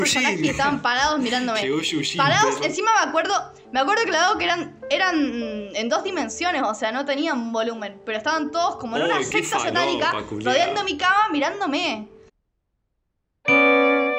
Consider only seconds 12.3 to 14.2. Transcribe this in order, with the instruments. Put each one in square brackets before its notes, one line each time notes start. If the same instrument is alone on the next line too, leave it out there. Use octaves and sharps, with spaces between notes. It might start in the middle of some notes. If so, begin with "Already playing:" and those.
[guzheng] B3 [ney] C#4 [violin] D5 [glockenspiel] D7